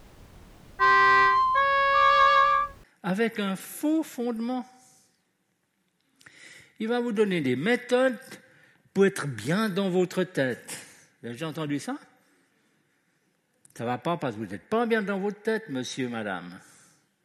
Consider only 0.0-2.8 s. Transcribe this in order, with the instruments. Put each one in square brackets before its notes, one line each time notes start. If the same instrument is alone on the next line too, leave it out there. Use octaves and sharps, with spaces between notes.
[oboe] G4 [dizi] C6
[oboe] C#5
[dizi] D6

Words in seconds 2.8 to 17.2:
avec un faux fondement. Il va vous donner des méthodes pour être bien dans votre tête. Vous avez entendu ça? Ça va pas parce que vous n'êtes pas bien dans votre tête, monsieur, madame.